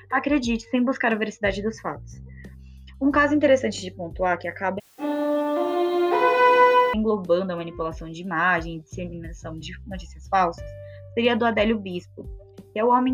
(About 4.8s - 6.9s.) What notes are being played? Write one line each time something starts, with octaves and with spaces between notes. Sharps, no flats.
D4
F4
B4